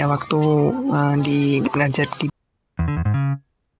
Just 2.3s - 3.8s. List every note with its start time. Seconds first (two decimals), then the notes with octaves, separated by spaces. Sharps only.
2.79 E2
2.88 D3
2.97 E2
3.05 G#2
3.14 C#3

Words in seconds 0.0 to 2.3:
ya waktu uh, di ngajar di